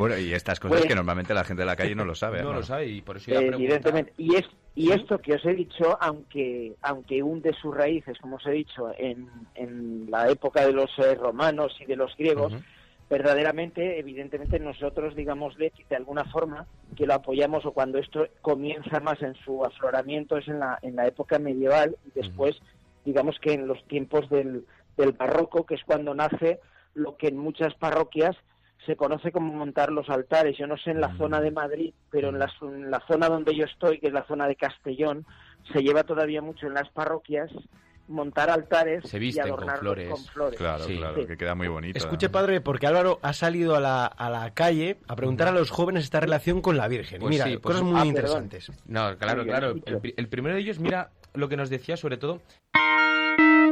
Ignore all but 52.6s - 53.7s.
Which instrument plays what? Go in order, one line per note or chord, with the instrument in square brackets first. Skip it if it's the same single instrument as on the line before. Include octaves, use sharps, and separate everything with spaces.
[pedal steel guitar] D#4 A#4 [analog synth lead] C6
[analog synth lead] F6
[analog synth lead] D#4 [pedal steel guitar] E5